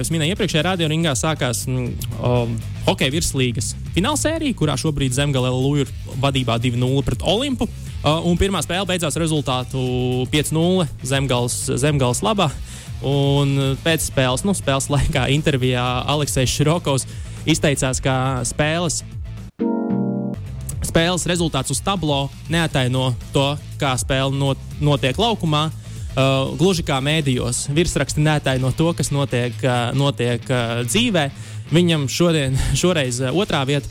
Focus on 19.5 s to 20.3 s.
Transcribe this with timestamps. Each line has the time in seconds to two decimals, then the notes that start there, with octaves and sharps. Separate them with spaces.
19.59 G#3 A#3 C#4 E4 A#4
19.90 C3 G3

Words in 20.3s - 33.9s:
spēles rezultāts uz tablo neataino to, kā spēle not, notiek laukumā. Uh, gluži kā mēdījos, virsraksti neataino to, kas notiek, uh, notiek uh, dzīvē. Viņam šodien, šoreiz uh, otrā vieta